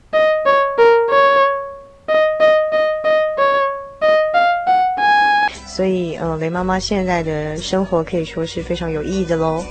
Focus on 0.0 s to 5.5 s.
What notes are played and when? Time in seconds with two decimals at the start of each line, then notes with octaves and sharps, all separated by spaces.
0.14 D#5
0.46 C#5
0.78 A#4
1.10 C#5
2.08 D#5
2.40 D#5
2.72 D#5
3.04 D#5
3.38 C#5
4.02 D#5
4.34 F5
4.67 F#5
5.00 G#5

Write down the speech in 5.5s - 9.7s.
所以，呃，雷妈妈现在的生活可以说是非常有意义的喽。